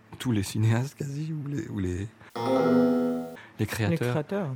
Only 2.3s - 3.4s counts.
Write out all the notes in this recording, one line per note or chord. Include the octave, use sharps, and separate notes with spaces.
A#2
C3
E2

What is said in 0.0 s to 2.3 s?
tous les cinéastes quasi ou les, ou les, les